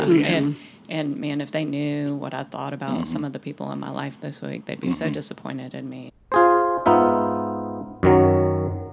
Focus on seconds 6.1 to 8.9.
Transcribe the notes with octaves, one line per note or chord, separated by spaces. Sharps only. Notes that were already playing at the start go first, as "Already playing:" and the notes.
F4 G#4 C5
G#2 B3 D#4 F4 E5
F#2 D#3 F#3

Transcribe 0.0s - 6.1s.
really am. and and man, if they knew what I thought about some of the people in my life this week, they'd be so disappointed in me.